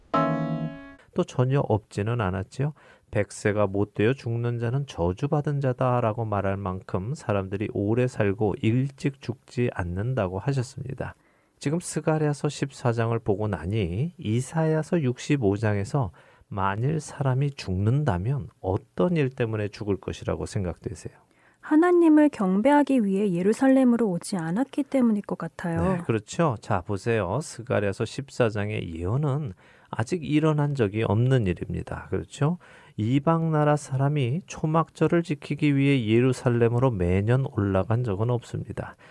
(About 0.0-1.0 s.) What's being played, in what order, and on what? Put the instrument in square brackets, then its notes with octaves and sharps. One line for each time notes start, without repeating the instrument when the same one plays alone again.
[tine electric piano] D#3 E3 A#3 [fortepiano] C#4 [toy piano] E5 C6 E6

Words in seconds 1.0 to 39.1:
또 전혀 없지는 않았지요. 백세가 못 되어 죽는 자는 저주받은 자다라고 말할 만큼 사람들이 오래 살고 일찍 죽지 않는다고 하셨습니다. 지금 스가랴서 14장을 보고 나니 이사야서 65장에서 만일 사람이 죽는다면 어떤 일 때문에 죽을 것이라고 생각되세요? 하나님을 경배하기 위해 예루살렘으로 오지 않았기 때문일 것 같아요. 네, 그렇죠. 자, 보세요. 스가랴서 14장의 예언은 아직 일어난 적이 없는 일입니다. 그렇죠? 이방 나라 사람이 초막절을 지키기 위해 예루살렘으로 매년 올라간 적은 없습니다.